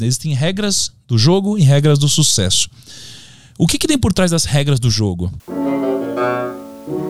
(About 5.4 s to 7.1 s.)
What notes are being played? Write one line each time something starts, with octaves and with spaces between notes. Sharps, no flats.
F3 A3 C#4
C#3
C3
A#2
B2
D#3 F#3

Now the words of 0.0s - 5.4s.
Né? Existem regras do jogo e regras do sucesso. O que, que tem por trás das regras do jogo?